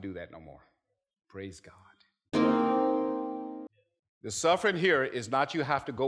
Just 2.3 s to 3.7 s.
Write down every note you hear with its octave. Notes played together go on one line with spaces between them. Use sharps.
A#3 C4 D#4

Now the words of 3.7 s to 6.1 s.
The suffering here is not you have to go